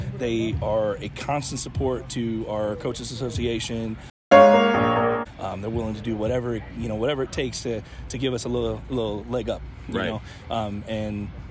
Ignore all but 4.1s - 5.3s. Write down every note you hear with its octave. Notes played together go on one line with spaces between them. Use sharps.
G#2 C#5 F5
A#3
A#1
A#3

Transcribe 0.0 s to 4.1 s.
They are a constant support to our coaches association.